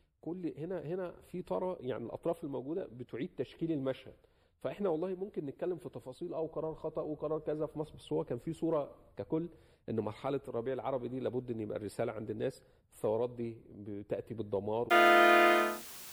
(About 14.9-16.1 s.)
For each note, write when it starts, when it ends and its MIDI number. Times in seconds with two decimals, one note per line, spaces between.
14.91 15.75 57
14.91 15.75 59
14.91 15.75 63
14.91 15.75 65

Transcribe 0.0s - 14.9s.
كل هنا هنا في ترى يعني الأطراف الموجودة بتعيد تشكيل المشهد. فإحنا والله ممكن نتكلم في تفاصيل أو قرار خطأ وقرار كذا في مصر بس هو كان في صورة ككل إن مرحلة الربيع العربي دي لابد إن يبقى الرسالة عند الناس الثورات دي بتأتي بالدمار